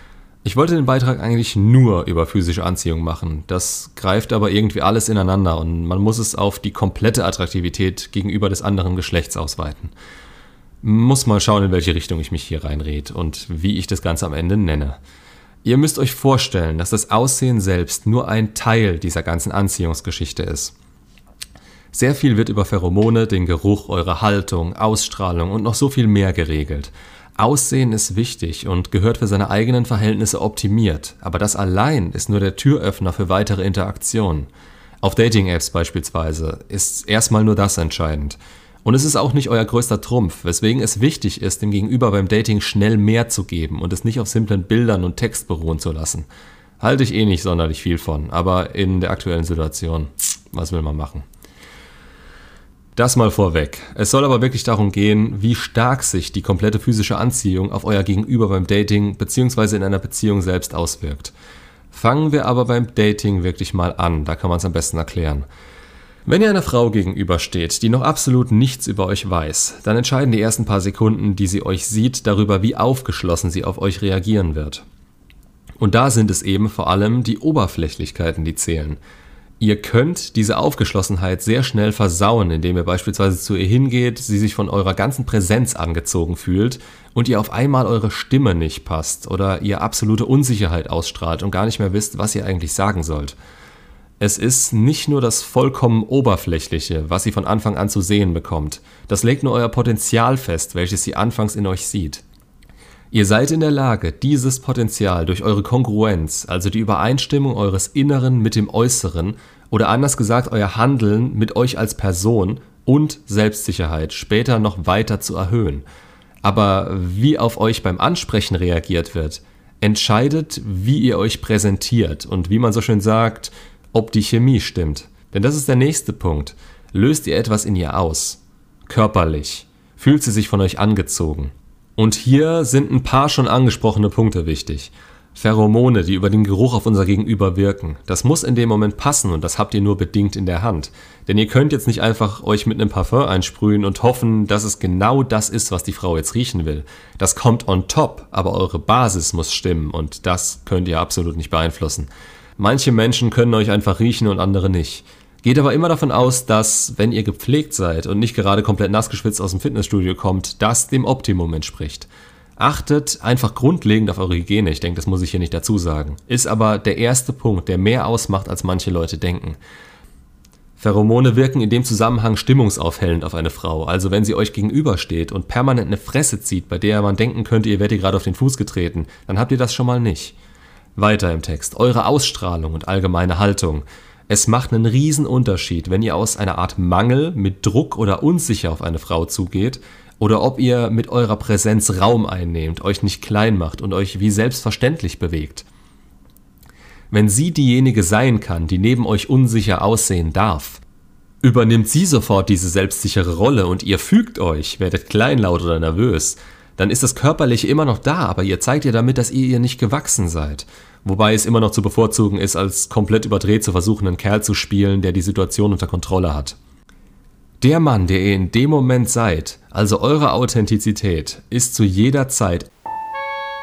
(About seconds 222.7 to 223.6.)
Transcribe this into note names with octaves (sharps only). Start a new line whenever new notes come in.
A5
C#5